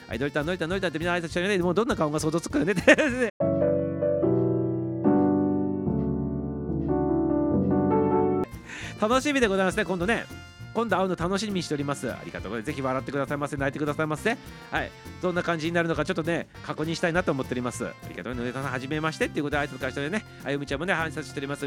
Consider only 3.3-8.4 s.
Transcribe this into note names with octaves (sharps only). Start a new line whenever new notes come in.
F#2 C#3 E3 C#5 E5
B4 D5
B4 D5
B2 F#3 B3 E4 G4
G2 D3 G3 B3 D4 F#4
D2 C#3 F#3 A3
D2 C#3 E3
D4 F#4
E4
D4
F#2 C#3 G3 B3
D4 F#4
F#4 A4
F#4 A4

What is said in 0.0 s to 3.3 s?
はい、ノリタン、ノリタン、ノリタンってみんな挨拶してるね。もうどんな顔が想像つくよね